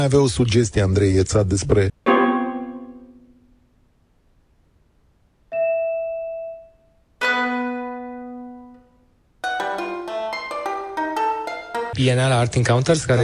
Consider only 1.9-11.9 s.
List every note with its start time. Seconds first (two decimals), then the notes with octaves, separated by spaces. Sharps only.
2.06 B3 C4 F4 G4 C5 C#5
5.52 E5 E7
7.21 B3 B4 F#6
9.44 F#5
9.60 G3
9.78 F4
10.08 A3
10.33 C6
10.51 D5
10.66 G4
10.97 D#4
11.16 A4
11.47 F5
11.74 A#3